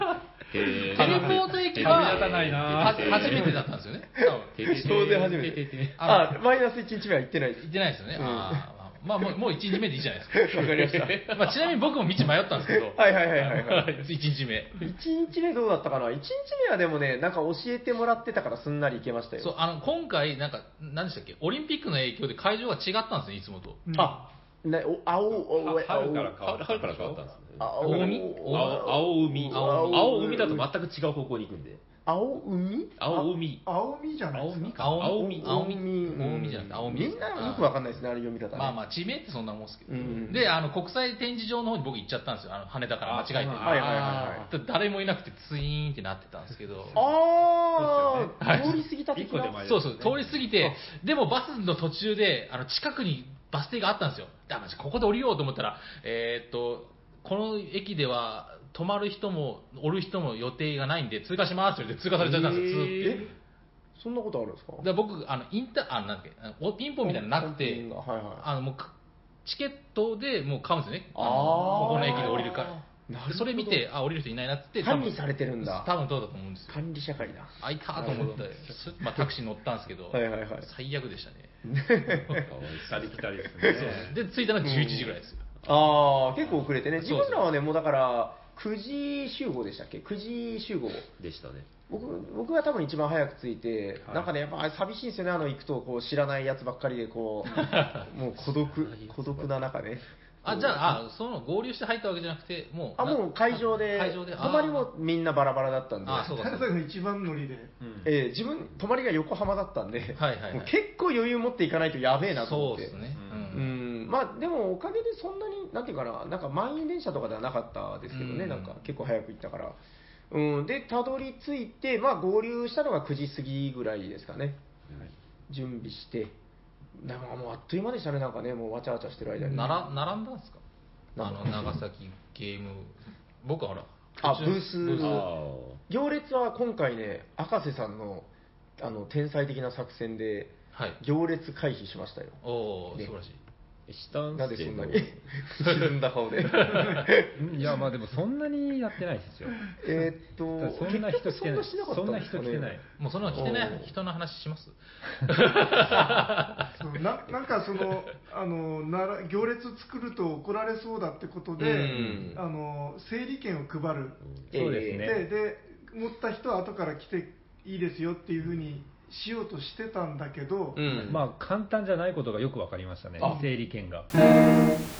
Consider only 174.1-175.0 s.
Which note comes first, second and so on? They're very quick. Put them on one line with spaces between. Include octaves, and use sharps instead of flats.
E3 D#4 A#3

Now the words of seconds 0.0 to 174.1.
テレテレポート駅は初めてだったんですよね。当然初めて。あ、マイナス1日目は行ってないです。行。ってないですよね、まあもうもう1日目でいいじゃないですか わかりました。まあ、ちなみに僕も道迷ったんですけど、はいはいはいはいはい。1日目。1日目どうだったかな ?1 日 目はでもね、なんか教えてもらってたからすんなり行けましたよ。そう、あの、今回、なんか、何でしたっけ、オリンピックの影響で会場が違ったんですね、いつもと。あ、ね、お、青、お、お、春から変わ春春から変わったんですよね。青青海青青海青青海だと全く違う方向に行くんで。青海？青海。青みじゃないですか。青青海青海うん青海じゃなくて青海みんなよくわかんないですね、あれ読み方ね。まあまあ、地名ってそんなもんですけど。うんで、あの、国際展示場の方に僕行っちゃったんですよ。あの、羽田から間違えて。はいはいはいはい。で誰もいなくてツイーンってなってたんですけど。あー、はい通り過ぎた的な。一個手前そうそう、通り過ぎて、でもバスの途中で、あの、近くにバス停があったんですよ。だからここで降りようと思ったら、えーっと、この駅では、泊まる人も、降る人も予定がないんで、通過しますって言って通過されちゃったんですよ、ずーっと。え？そんなことあるんですか？だから僕、あの、インター、あの、なんだっけ、あのピンポンみたいなのなくてはいはい、あの、もうか、チケットでもう買うんですよね。あーここの駅で降りるから。なるほどでそれ見て、あ、降りる人いないなって管理されてるんだ多分そうだと思うんですよ。管理社会だ。あ、いたと思って、すまあ、タクシー乗ったんですけど、はいはいはい最悪でしたね。ありきたりですね。で、着いたのが11時ぐらいですよ。ああ、結構遅れてね。自分らはね、もうだから、9時集合でしたっけ ?9 時集合。でしたね。僕僕が多分一番早く着いて、はいなんかね、やっぱ寂しいんですよね、あの行くとこう知らないやつばっかりで、こう、もう孤独、孤独な中ね。あ、じゃあ、あ、その合流して入ったわけじゃなくて、もう。あ、もう会場で、会場で。泊まりもみんなバラバラだったんで、あそうか平さんが一番乗りで。うんえー自分、泊まりが横浜だったんで、はいはいはいもう結構余裕持っていかないとやべえなと思って。そうですね。ううんん、まあでもおかげでそんなに、なんていうかな、なんか満員電車とかではなかったですけどね、うんなんか結構早く行ったから。うん、で、たどり着いて、まあ合流したのが9時過ぎぐらいですかね。準備して、なんかもうあっという間でしたね、なんかね、もうわちゃわちゃしてる間に。なら並んだんですか？あの、長崎ゲーム。僕はほら、あ途中ブースブあ行列は今回ね、赤瀬さんの、あの、天才的な作戦で、はい。行列回避しましたよ。おー、ね素晴らしい。したんなんですそけどんなに沈んだ顔で。いや、まあでもそんなにやってないですよ。えーっと、そんな人来てない。結局そんなしなかったんですかねそんな人来てない。もうその来てねお、ー人の話しますそうななんかそのあのなら行列作ると怒られそうだってことで、うんあの整理券を配る、そうですねでで持った人は後から来ていいですよっていうふうにしようとしてたんだけど、うん。まあ簡単じゃないことがよく分かりましたねあ、整理券が。